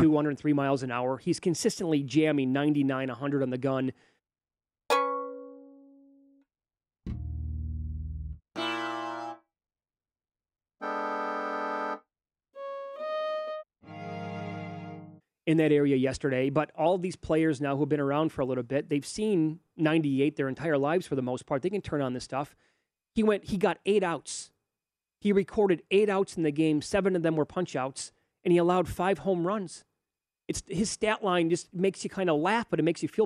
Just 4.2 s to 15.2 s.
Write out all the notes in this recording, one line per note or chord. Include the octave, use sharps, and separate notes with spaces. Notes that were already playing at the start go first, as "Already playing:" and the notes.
C#4 B4 C#6
A#1 D#2
A#2 E4
G#3 B3 D4 A4 G5
C#5
D#5
G#2 D#3 F3 G#4 A#4 F5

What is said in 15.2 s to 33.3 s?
In that area yesterday. But all these players now who've been around for a little bit, they've seen 98 their entire lives for the most part. They can turn on this stuff. He went, he got eight outs. He recorded eight outs in the game. Seven of them were punch outs, and he allowed five home runs. It's his stat line just makes you kind of laugh, but it makes you feel